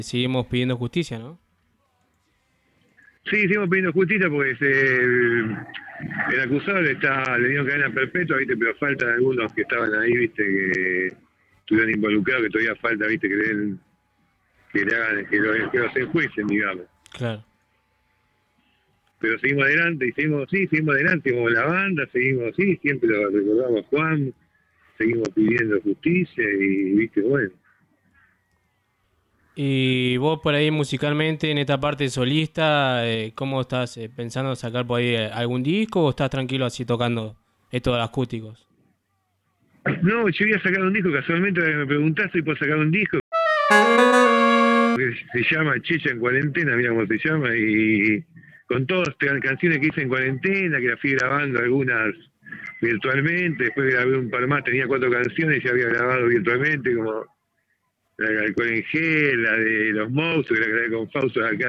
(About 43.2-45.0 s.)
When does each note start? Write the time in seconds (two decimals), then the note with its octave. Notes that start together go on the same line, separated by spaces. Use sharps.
43.33 E5
43.46 D#5
43.58 D5
43.69 G#3 C#5
43.84 A#3
43.98 B3
44.13 B3
44.26 A#3